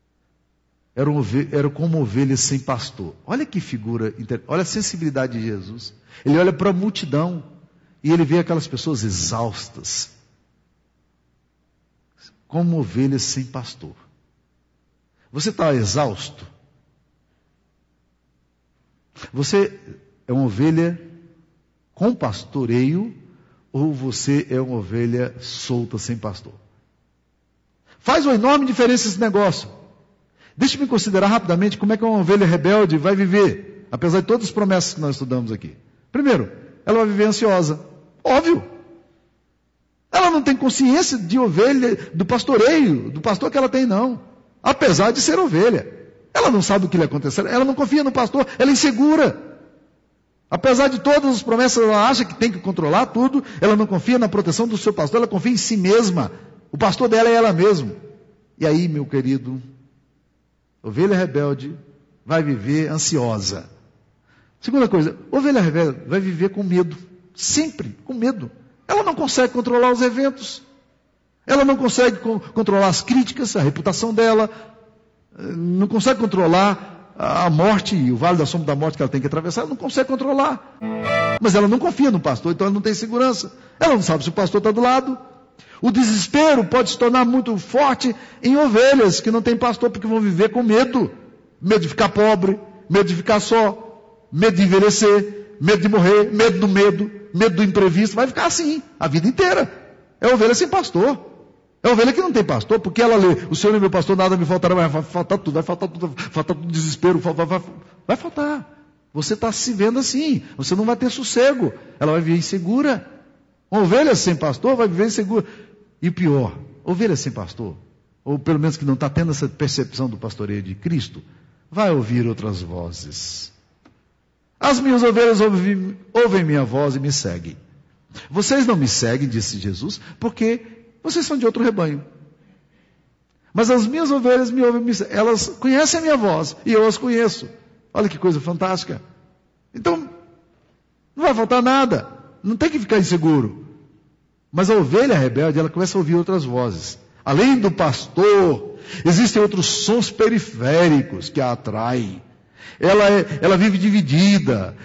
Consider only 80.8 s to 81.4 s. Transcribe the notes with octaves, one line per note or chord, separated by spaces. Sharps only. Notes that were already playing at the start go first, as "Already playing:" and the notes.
Already playing: A2 E3 A3
D5 E5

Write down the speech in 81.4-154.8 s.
Mas ela não confia no pastor, então ela não tem segurança. Ela não sabe se o pastor está do lado. O desespero pode se tornar muito forte em ovelhas que não têm pastor porque vão viver com medo. Medo de ficar pobre, medo de ficar só, medo de envelhecer, medo de morrer, medo do medo, medo do imprevisto. Vai ficar assim a vida inteira. É ovelha sem pastor. É ovelha que não tem pastor, porque ela lê, o Senhor é meu pastor, nada me faltará, vai faltar tudo, vai faltar tudo, vai faltar tudo, desespero, vai, vai, vai faltar. Você está se vendo assim, você não vai ter sossego, ela vai viver insegura. Uma ovelha sem pastor vai viver insegura. E pior, ovelha sem pastor, ou pelo menos que não está tendo essa percepção do pastoreio de Cristo, vai ouvir outras vozes. As minhas ovelhas ouvem, ouvem minha voz e me seguem. Vocês não me seguem, disse Jesus, porque vocês são de outro rebanho. Mas as minhas ovelhas me ouvem, elas conhecem a minha voz e eu as conheço. Olha que coisa fantástica. Então, não vai faltar nada. Não tem que ficar inseguro. Mas a ovelha rebelde, ela começa a ouvir outras vozes. Além do pastor, existem outros sons periféricos que a atraem. Ela, é, ela vive dividida.